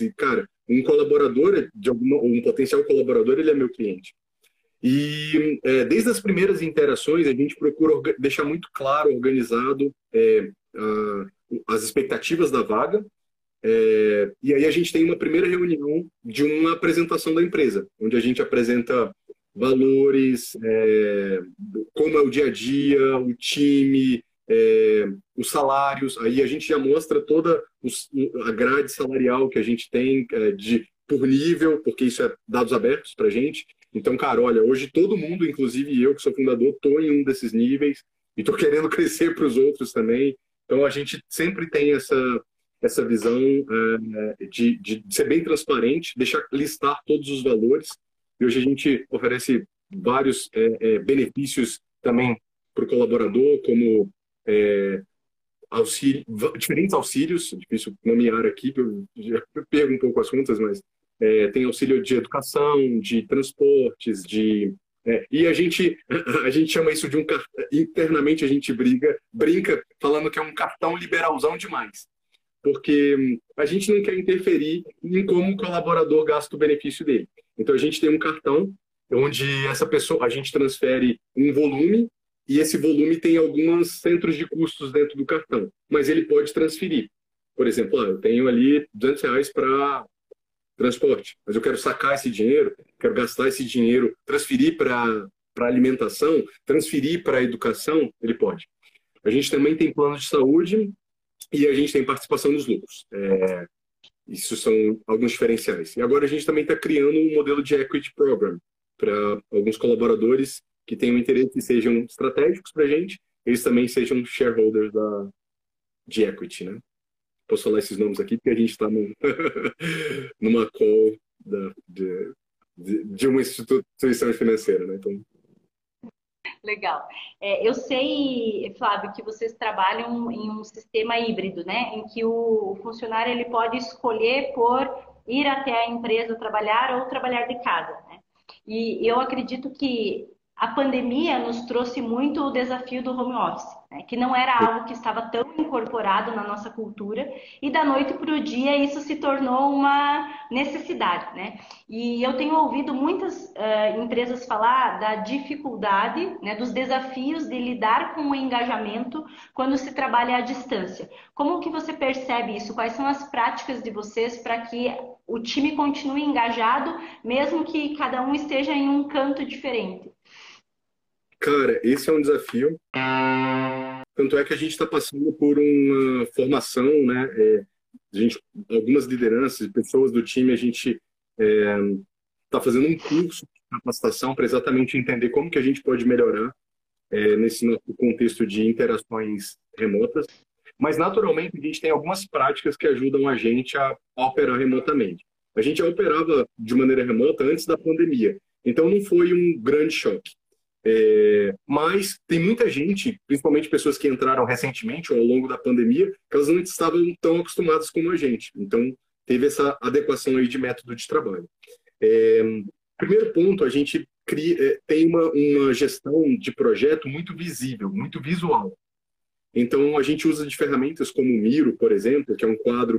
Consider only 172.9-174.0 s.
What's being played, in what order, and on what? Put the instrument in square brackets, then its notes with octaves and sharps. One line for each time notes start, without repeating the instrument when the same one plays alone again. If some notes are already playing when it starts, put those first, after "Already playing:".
[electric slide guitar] C3